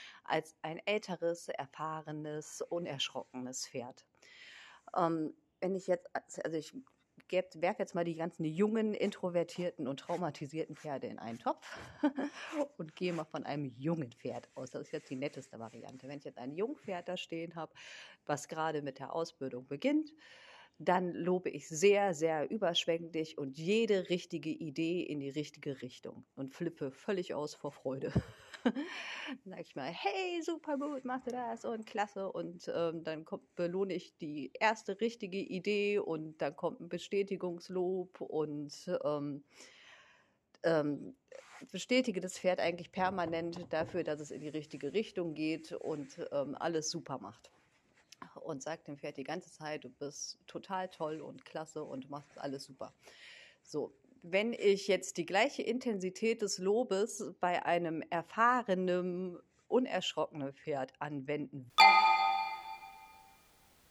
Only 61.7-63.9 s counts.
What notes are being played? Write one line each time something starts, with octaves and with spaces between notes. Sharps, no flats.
G5 A5 D#6